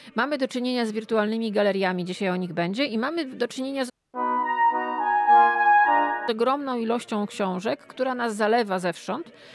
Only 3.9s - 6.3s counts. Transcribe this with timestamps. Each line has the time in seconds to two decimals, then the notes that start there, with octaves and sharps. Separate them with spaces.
4.15 B3 D#4 F#4 B5
4.43 A#5
4.71 B3 D#4 F#4 A#5
5.00 G#5
5.28 A#3 F4 G#5
5.56 G#5
5.84 G#3 D4 F4 A#5